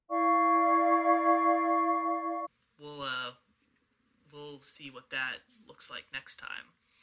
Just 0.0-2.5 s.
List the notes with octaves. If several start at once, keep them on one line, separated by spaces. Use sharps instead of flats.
E4 D5 F5 C#6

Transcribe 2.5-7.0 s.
we'll uh, we'll see what that looks like next time.